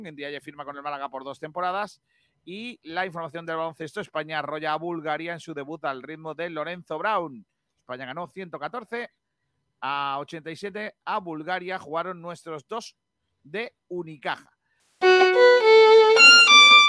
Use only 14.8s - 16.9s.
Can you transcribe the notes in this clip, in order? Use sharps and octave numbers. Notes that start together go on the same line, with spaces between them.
F#4
B4
A4
F6
D6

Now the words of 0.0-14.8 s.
En día ya firma con el Málaga por dos temporadas. Y la información del baloncesto, España arrolla a Bulgaria en su debut al ritmo de Lorenzo Brown. España ganó 114 a 87 a Bulgaria. Jugaron nuestros dos de Unicaja.